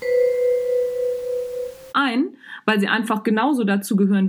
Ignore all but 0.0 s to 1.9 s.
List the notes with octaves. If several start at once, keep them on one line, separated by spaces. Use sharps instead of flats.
B4 C5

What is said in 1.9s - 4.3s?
einen, weil sie einfach genauso dazu gehören